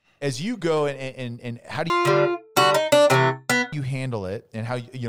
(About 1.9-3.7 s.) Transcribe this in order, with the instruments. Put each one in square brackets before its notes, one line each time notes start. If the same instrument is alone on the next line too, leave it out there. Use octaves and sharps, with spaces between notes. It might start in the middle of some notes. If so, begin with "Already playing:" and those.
Already playing: [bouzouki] F4
D3 G3
D3 G3 F#4
D#4
D4
C3 E3 A3 C4
B3